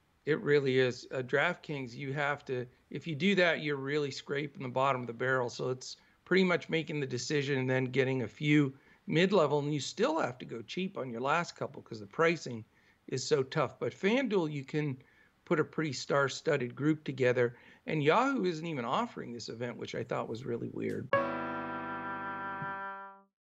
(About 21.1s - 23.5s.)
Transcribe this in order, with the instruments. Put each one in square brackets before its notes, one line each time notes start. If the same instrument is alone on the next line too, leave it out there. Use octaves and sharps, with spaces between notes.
[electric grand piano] G#1 B3 E4 [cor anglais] G3 [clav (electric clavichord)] C#5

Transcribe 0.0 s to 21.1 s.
It really is. Uh, DraftKings, you have to, if you do that, you're really scraping the bottom of the barrel. So it's pretty much making the decision and then getting a few mid level, and you still have to go cheap on your last couple because the pricing is so tough. But FanDuel, you can put a pretty star-studded group together. And Yahoo isn't even offering this event, which I thought was really weird.